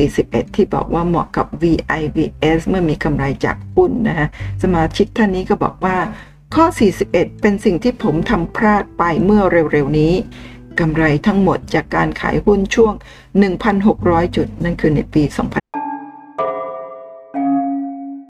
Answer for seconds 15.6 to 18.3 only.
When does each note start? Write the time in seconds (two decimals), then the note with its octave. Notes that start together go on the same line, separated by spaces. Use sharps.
15.74 D4 A5
16.38 G#4 C5 E5 F#5 B5 D6
17.34 C#4 F5 G5